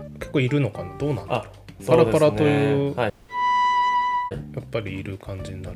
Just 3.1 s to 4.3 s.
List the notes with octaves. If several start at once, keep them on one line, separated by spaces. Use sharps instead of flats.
B5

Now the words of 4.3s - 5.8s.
やっぱりいる感じになる。